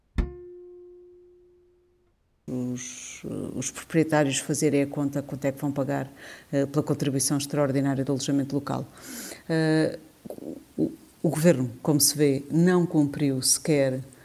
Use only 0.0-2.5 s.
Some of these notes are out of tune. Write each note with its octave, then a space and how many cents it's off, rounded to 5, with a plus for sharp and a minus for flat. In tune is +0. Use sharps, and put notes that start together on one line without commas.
F4 +30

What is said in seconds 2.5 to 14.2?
os, os, proprietários fazerem a conta quanto é que vão pagar uh, pela contribuição extraordinária do alojamento local. Uh, o, o, Governo, como se vê, não cumpriu sequer